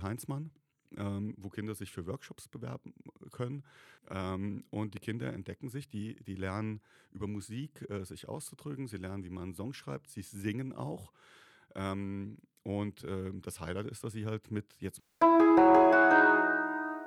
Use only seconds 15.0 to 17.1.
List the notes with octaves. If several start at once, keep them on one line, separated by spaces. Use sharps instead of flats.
E4
G#4
F#3
G#4
F#4
D#4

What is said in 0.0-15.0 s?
Heinzmann ähm, wo Kinder sich für Workshops bewerben können. Ähm, und die Kinder entdecken sich, die, die lernen über Musik äh, sich auszudrücken, sie lernen, wie man einen Song schreibt, sie singen auch. Ähm, und äh, das Highlight ist, dass sie halt mit, jetzt